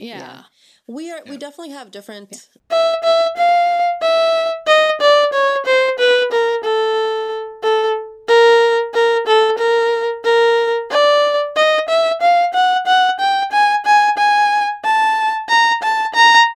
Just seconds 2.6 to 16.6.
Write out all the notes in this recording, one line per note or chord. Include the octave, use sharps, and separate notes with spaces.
E5
E5
F5
E5
D#5
D5
C#5
C5
B4
A#4
A4
A4
A#4
A#4
A4
A#4
A#4
D5
D#5
E5
F5
F#5
F#5
G5
G#5
G#5
G#5
A5
A#5
A5
A#5